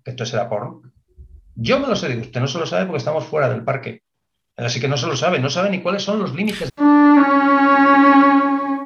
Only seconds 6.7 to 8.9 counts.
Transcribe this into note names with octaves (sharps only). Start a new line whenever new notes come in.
D4
C#4